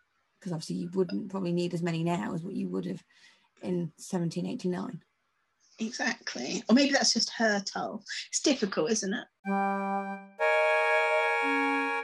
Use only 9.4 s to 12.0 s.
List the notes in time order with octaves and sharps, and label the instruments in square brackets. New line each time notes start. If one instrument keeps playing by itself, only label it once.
[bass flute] G3 [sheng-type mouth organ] G5
[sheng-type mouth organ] A#4 C#5 G#5 [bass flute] D#5
[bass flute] C#4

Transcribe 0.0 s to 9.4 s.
because obviously you wouldn't probably need as many now as what you would have in 1789. Exactly. Or maybe that's just her toll. It's difficult, isn't it?